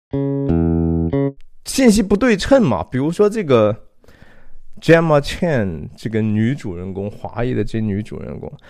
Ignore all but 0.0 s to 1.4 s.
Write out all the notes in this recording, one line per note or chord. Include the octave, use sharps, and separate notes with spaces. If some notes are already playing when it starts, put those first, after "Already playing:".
C#3
E2
C#3